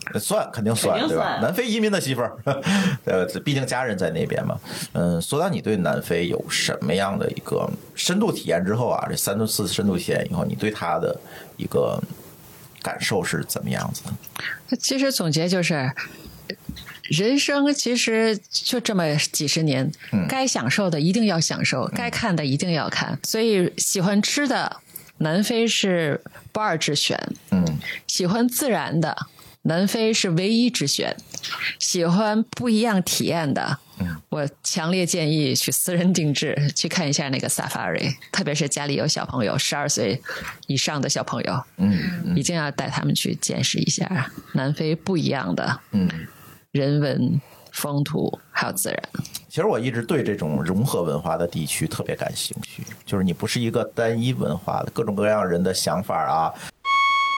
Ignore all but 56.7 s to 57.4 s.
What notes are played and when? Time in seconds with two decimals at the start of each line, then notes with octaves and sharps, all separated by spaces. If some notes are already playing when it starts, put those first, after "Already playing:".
56.86 C#6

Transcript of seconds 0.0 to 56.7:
算，肯定算，对吧？南非移民的媳妇儿，呃，毕竟家人在那边嘛。嗯，说到你对南非有什么样的一个深度体验之后啊，这三度次深度体验以后，你对他的一个感受是怎么样子的？其实总结就是，人生其实就这么几十年，嗯该享受的一定要享受，该看的一定要看。所以喜欢吃的，南非是不二之选；嗯，喜欢自然的，南非是唯一之选；喜欢不一样体验的。嗯我强烈建议去私人定制，去看一下那个 safari，特别是家里有小朋友，十二岁 以上的小朋友，嗯一定要带他们去见识一下南非不一样的嗯。人文、风土还有自然。其实我一直对这种融合文化的地区特别感兴趣，就是你不是一个单一文化的，各种各样人的想法啊、